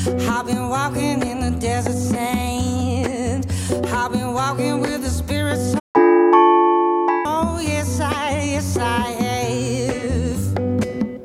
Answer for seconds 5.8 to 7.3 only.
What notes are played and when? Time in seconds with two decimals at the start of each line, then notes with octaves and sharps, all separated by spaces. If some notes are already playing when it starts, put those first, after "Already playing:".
5.95 D4 F4 A4 G#5 B5
6.33 A5 C#6
7.08 G#5 B5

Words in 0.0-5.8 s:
I've been walking in the desert sand. I've been walking with the spirit soul.